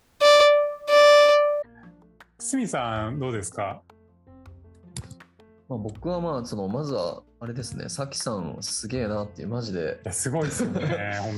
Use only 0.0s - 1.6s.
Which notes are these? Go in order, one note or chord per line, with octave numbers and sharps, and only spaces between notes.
D5
D5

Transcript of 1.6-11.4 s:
す。すみさん、どうですか？まあ、僕はまあそのまずはあれですね。さきさんすげえなっていう。マジで。いや、すごいですよね、本